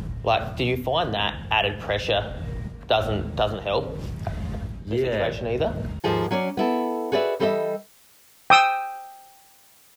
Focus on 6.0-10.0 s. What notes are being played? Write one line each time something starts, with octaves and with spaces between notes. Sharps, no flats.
D#2 G#2 F3 G#4 A4
F#3 C#4 C#5 D5
B3 E4 A4
F#4 G#4 B4 D5 E5
E3 G3 A4 B4 D#5 E5
G5 D#6 E6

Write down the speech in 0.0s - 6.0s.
Like, do you find that added pressure doesn't doesn't help the yeah. situation either?